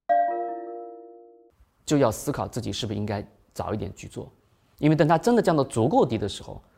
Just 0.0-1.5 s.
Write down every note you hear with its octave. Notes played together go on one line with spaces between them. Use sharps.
D4 D5 F5
F4 A#4
E4
A#4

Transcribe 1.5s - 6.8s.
就要思考自己是不是应该早一点去做。因为等它真的降到足够低的时候，